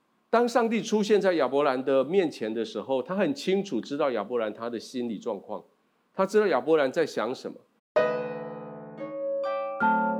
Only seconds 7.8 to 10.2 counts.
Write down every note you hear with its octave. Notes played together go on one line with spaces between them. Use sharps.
D2 E3 B4 D#5 E5
D#4 C#5
E5 G5 D6
F#3 A3 C4 A5 F6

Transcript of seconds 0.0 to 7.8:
当上帝出现在亚伯兰的面前的时候，他很清楚知道亚伯兰他的心理状况，他知道亚伯兰在想什么。